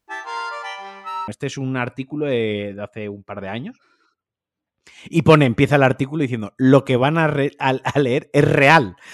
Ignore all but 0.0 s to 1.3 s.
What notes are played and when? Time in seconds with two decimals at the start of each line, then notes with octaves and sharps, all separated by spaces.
0.10 E4 G4 A5
0.26 A#4 F5 C6
0.51 D5
0.63 G5 A5 B5
0.81 G3
1.06 A#5 E6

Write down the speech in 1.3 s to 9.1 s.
Este es un artículo de, hace un par de años. Y pone, empieza el artículo diciendo, lo que van a, a, leer es real,